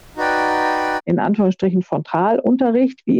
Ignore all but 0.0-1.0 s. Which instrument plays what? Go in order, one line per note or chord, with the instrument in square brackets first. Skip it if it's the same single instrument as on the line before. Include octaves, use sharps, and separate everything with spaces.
[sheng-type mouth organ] D#4 F#4 B4 D5 G5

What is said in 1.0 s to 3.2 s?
in Anführungsstrichen Frontalunterricht, wie